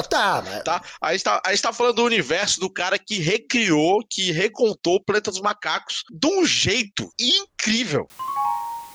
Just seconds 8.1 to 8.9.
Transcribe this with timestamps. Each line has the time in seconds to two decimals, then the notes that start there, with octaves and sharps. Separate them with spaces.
8.19 C6
8.28 C#6
8.36 G#5
8.45 A#5